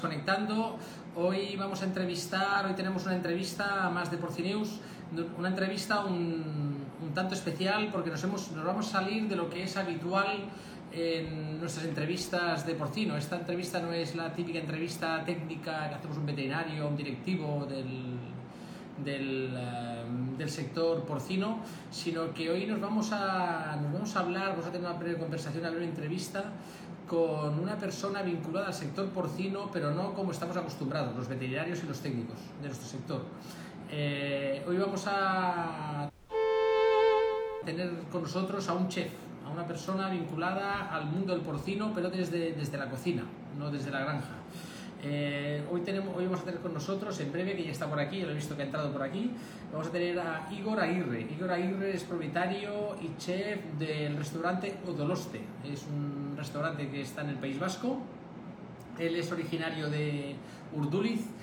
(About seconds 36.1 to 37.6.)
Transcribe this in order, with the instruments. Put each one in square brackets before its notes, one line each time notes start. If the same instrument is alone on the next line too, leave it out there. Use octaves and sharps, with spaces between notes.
[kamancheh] A4 C5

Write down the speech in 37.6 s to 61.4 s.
tener con nosotros a un chef, a una persona vinculada al mundo del porcino, pero desde, desde la cocina, no desde la granja. Eh, hoy, tenemos, hoy vamos a tener con nosotros, en breve, que ya está por aquí, yo lo he visto que ha entrado por aquí, vamos a tener a Igor Aguirre. Igor Aguirre es propietario y chef del restaurante Odoloste. Es un restaurante que está en el País Vasco. Él es originario de Urduliz,